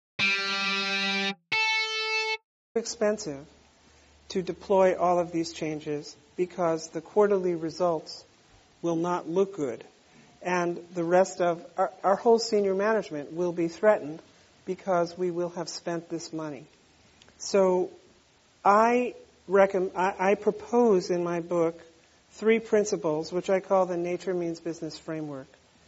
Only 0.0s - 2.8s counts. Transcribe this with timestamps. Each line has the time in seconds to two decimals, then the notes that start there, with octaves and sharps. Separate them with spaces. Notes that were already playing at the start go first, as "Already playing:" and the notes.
0.20 G3
1.53 A4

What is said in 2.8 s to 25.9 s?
expensive to deploy all of these changes because the quarterly results will not look good. And the rest of our, our whole senior management will be threatened because we will have spent this money. So I, recommend, I, I propose in my book three principles, which I call the Nature Means Business Framework.